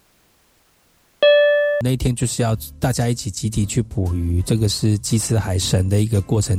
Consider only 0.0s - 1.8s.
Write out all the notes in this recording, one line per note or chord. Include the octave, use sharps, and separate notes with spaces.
D5